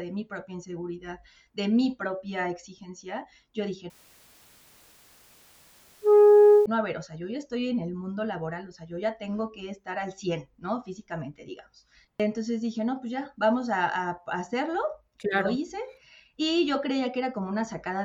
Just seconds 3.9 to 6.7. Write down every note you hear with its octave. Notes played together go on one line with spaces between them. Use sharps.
G#4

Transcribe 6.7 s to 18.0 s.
no, a ver, o sea, yo ya estoy en el mundo laboral, o sea, yo ya tengo que estar al 100, ¿no? Físicamente, digamos. Entonces dije, no, pues ya, vamos a, hacerlo, lo hice, y yo creía que era como una sacada